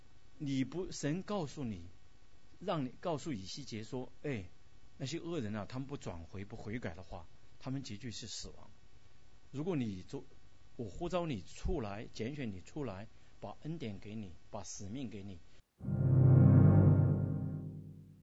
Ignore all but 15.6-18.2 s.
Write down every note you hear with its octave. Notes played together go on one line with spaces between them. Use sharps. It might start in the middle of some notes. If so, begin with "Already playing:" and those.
G1 C3 D#3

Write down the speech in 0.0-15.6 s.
你不神告诉你，让你告诉以西结说，哎，那些恶人啊，他们不转回不悔改的话，他们结局是死亡。如果你做，我呼召你出来，拣选你出来，把恩典给你，把使命给你。